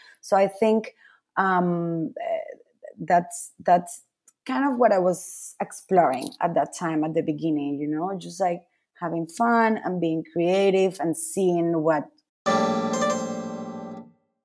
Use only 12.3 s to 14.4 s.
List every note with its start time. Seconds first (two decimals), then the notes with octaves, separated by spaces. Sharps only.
12.46 A#1 A2 G3 A#3 D5
12.93 C5
13.02 D5
13.10 C5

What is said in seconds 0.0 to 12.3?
So I think um, eh, that's that's kind of what I was exploring at that time at the beginning, you know, just like having fun and being creative and seeing what